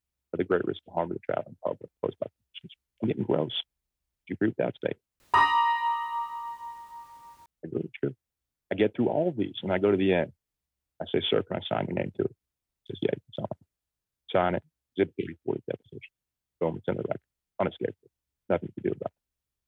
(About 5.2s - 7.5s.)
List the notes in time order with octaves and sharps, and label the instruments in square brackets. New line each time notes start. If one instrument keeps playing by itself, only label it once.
[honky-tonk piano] A#5 B5 D6 D#6 A#6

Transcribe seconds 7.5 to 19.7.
I agree, true. I get through all of these and I go to the end. I say, sir, can I sign your name to it? He says, yeah, you can sign it. Sign it. Zip 3040 deposition. Boom, it's in the record. Unescapable. Nothing to do about it.